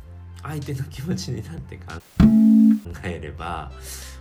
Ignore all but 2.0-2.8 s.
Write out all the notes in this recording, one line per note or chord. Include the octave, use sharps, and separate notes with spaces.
A3 C#4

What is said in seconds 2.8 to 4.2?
えれば